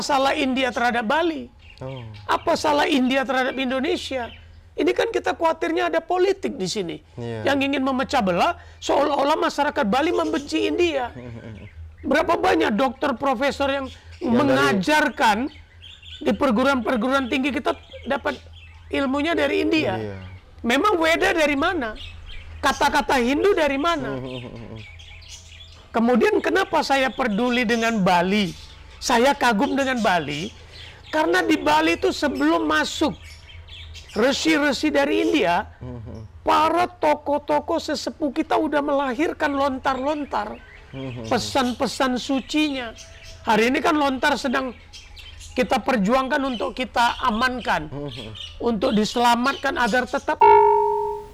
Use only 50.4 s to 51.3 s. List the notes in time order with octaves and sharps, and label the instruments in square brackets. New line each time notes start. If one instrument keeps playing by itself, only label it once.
[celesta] G#4 A5 A#5